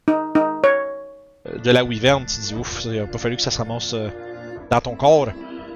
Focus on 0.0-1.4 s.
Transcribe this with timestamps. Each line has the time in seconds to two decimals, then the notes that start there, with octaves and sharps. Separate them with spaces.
0.08 D#4
0.35 D#4
0.64 C#5